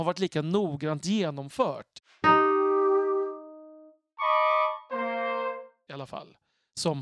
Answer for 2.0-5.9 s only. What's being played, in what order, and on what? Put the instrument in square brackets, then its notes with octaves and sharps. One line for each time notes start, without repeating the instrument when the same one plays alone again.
[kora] D#4 [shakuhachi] G4
[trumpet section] D#5 A5 B5 C#6 D6
A#3 C5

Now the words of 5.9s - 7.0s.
i alla fall som